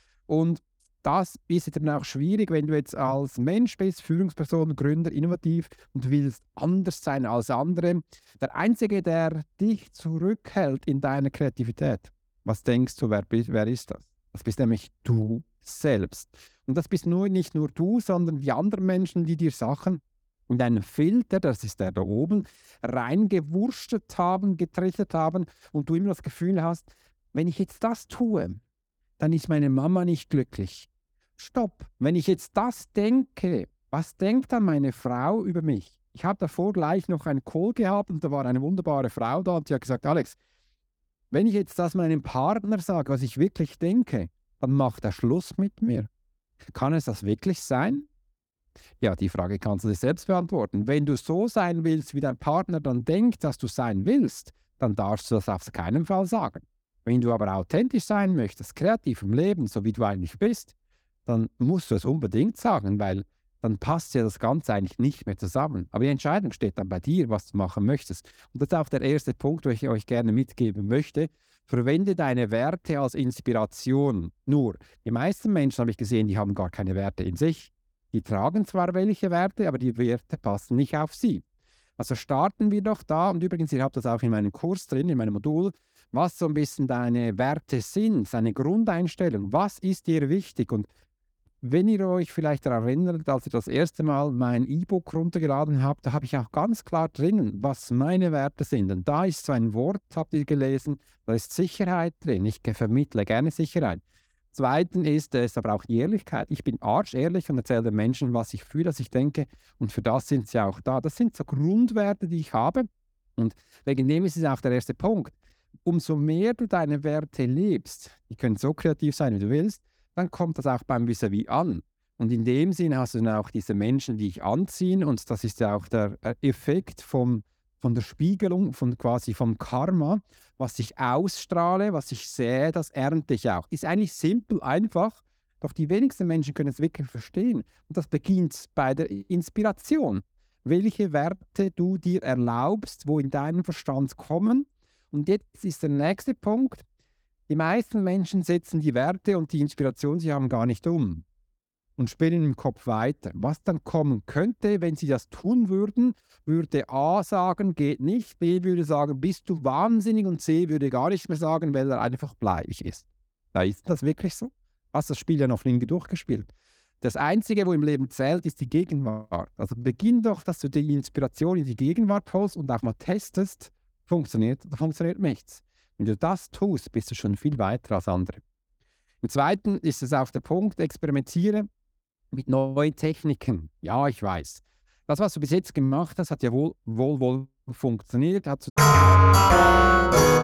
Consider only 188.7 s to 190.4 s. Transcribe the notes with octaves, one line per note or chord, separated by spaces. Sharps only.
D3 G#3 A#4 E5
F#2
G3 E5
C2 F3 F#3
B2 D#3 G#4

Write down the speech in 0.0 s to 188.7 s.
Und das ist eben auch schwierig, wenn du jetzt als Mensch bist, Führungsperson, Gründer, innovativ und willst anders sein als andere. Der Einzige, der dich zurückhält in deiner Kreativität, was denkst du, wer, wer ist das? Das bist nämlich du selbst. Und das bist nur, nicht nur du, sondern wie andere Menschen, die dir Sachen in einen Filter, das ist der da oben, reingewurstet haben, getrichtert haben und du immer das Gefühl hast, wenn ich jetzt das tue, dann ist meine Mama nicht glücklich. Stopp, wenn ich jetzt das denke, was denkt dann meine Frau über mich? Ich habe davor gleich noch einen Call gehabt und da war eine wunderbare Frau da und die hat gesagt, Alex, wenn ich jetzt das meinem Partner sage, was ich wirklich denke, dann macht er Schluss mit mir. Kann es das wirklich sein? Ja, die Frage kannst du dir selbst beantworten. Wenn du so sein willst, wie dein Partner dann denkt, dass du sein willst, dann darfst du das auf keinen Fall sagen. Wenn du aber authentisch sein möchtest, kreativ im Leben, so wie du eigentlich bist, dann musst du es unbedingt sagen, weil dann passt ja das Ganze eigentlich nicht mehr zusammen. Aber die Entscheidung steht dann bei dir, was du machen möchtest. Und das ist auch der erste Punkt, den ich euch gerne mitgeben möchte. Verwende deine Werte als Inspiration. Nur, die meisten Menschen, habe ich gesehen, die haben gar keine Werte in sich. Die tragen zwar welche Werte, aber die Werte passen nicht auf sie. Also starten wir doch da, und übrigens, ihr habt das auch in meinem Kurs drin, in meinem Modul, was so ein bisschen deine Werte sind, seine Grundeinstellung, was ist dir wichtig und wenn ihr euch vielleicht daran erinnert, als ihr das erste Mal mein E-Book runtergeladen habt, da habe ich auch ganz klar drinnen, was meine Werte sind. Und da ist so ein Wort, habt ihr gelesen, da ist Sicherheit drin. Ich vermittle gerne Sicherheit. Zweitens ist es aber auch die Ehrlichkeit. Ich bin arsch-ehrlich und erzähle den Menschen, was ich fühle, was ich denke. Und für das sind sie auch da. Das sind so Grundwerte, die ich habe. Und wegen dem ist es auch der erste Punkt. Umso mehr du deine Werte lebst, die können so kreativ sein, wie du willst, dann kommt das auch beim Vis-à-vis an. Und in dem Sinne hast du dann auch diese Menschen, die ich anziehen. Und das ist ja auch der Effekt vom von der Spiegelung, von quasi vom Karma, was ich ausstrahle, was ich sehe, das ernte ich auch. Ist eigentlich simpel, einfach, doch die wenigsten Menschen können es wirklich verstehen. Und das beginnt bei der Inspiration. Welche Werte du dir erlaubst, wo in deinen Verstand kommen. Und jetzt ist der nächste Punkt. Die meisten Menschen setzen die Werte und die Inspiration, sie haben gar nicht um. Und spielen im Kopf weiter. Was dann kommen könnte, wenn sie das tun würden, würde A sagen, geht nicht, B würde sagen, bist du wahnsinnig und C würde gar nichts mehr sagen, weil er einfach bleibig ist. Da ist das wirklich so? Hast das Spiel ja noch nie durchgespielt. Das Einzige, wo im Leben zählt, ist die Gegenwart. Also beginn doch, dass du die Inspiration in die Gegenwart holst und auch mal testest, funktioniert oder funktioniert nichts. Wenn du das tust, bist du schon viel weiter als andere. Im Zweiten ist es auch der Punkt, experimentiere mit neuen Techniken. Ja, ich weiß. Das, was du bis jetzt gemacht hast, hat ja wohl, wohl, wohl funktioniert, hat zu